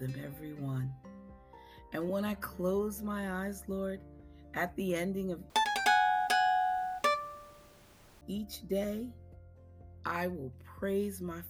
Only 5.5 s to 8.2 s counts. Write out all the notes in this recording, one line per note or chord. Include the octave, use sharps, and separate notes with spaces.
A5
G#5
G5
F#5 G#5
F#5 G#5
D5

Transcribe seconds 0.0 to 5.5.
them, everyone. And when I close my eyes, Lord, at the ending of